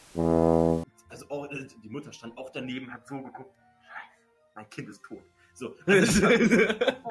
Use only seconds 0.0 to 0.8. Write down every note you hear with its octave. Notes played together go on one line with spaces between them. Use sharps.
E2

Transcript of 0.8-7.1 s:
also auch, äh, die Mutter stand auch daneben, hat so geguckt, mein Kind ist tot. So.